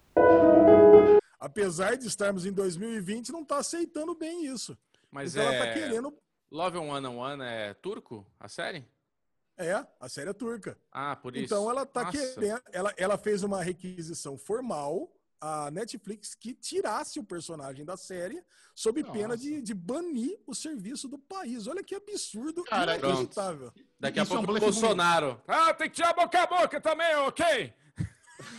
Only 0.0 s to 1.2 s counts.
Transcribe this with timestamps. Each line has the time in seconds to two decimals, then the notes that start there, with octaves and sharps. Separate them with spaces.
0.17 B4
0.30 E4
0.42 D#4
0.55 E4
0.67 G#4
0.93 G#4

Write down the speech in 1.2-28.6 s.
apesar de estarmos em 2020, não está aceitando bem isso. Mas então é... ela tá querendo. Love One on One é turco? A série? É, a série é turca. Ah, por isso. Então ela tá Nossa. querendo. Ela, ela fez uma requisição formal à Netflix que tirasse o personagem da série sob pena Nossa. de, de banir o serviço do país. Olha que absurdo Cara, inacreditável. Daqui a Isso é um pouco o blefe Bolsonaro. Ah, tem que tirar boca a boca também, ok?